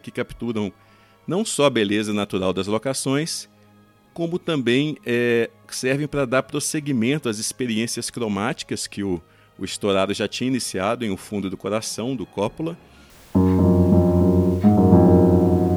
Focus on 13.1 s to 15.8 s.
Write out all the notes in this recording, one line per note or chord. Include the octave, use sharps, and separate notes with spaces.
F#2
F#2
F2
F2
F#2
G#2
F#2
F2
F#2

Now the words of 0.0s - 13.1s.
que capturam não só a beleza natural das locações, como também é, servem para dar prosseguimento às experiências cromáticas que o, o Storaro já tinha iniciado em O Fundo do Coração, do Coppola,